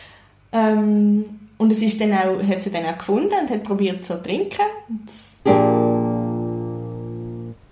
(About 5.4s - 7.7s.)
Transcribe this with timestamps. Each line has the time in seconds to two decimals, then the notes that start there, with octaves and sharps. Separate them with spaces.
5.45 A#2 F3 A#3 D4 G4 G#4